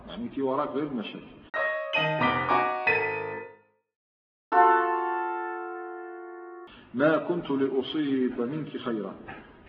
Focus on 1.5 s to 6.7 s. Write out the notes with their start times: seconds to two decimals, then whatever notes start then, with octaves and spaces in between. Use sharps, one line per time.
1.54 C#5 D#5 E6 A#6
1.93 D#3 D#5 A5 D#7 F#7
2.19 F1 B3 A#5 D6 B6 G7
2.49 F#4 D#5 G#5 A#5 C#6 D6
2.87 G#1 A4 A#4 A6 B6 D#7
4.52 F4 F#4 A4